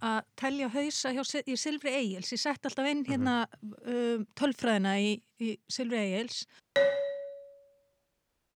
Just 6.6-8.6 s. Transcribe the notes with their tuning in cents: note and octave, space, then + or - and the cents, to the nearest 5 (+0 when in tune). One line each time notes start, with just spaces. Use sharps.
C#5 +20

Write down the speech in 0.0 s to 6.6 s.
að telja hausa hjá, í Silfri Egils. Ég sett alltaf inn hérna um, tölfræðina í, í Silfri Egils